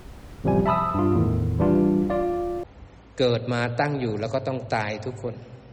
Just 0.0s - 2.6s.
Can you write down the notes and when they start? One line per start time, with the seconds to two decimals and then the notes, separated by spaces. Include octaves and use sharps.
0.44 A1 C3 F3 G3 G#5
0.66 E5 A5 B5 D#6 E6
0.94 G2 F4
1.13 E2 A2 D#3
1.59 E3 G3 D4 F4
2.10 F4 D5 F5